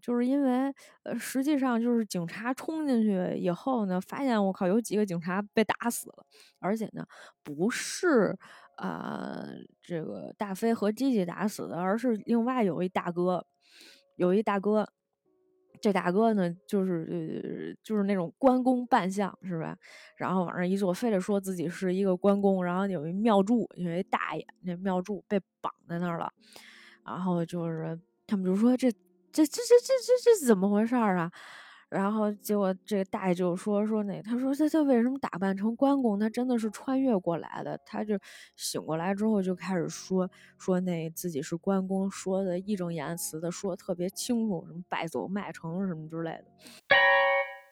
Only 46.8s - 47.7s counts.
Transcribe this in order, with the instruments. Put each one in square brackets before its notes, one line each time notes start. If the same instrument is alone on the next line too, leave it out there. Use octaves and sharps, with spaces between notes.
[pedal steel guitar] C#5 G5 A#5 B5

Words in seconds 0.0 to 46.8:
就是因为，呃，实际上就是警察冲进去以后呢，发现我靠，有几个警察被打死了，而且呢，不是啊，这个大飞和吉吉打死的，而是另外有一大哥，有一大哥，这大哥呢，就是就是那种关公扮相，是吧？然后往那一坐，非得说自己是一个关公，然后有一庙祝，有一大爷，那庙祝被绑在那儿了，然后就是。他们就说这这这这这这这怎么回事儿啊？然后结果这个大爷就说说那他说他他为什么打扮成关公？他真的是穿越过来的。他就醒过来之后就开始说说那自己是关公，说的义正言辞的说特别清楚，什么败走麦城什么之类的。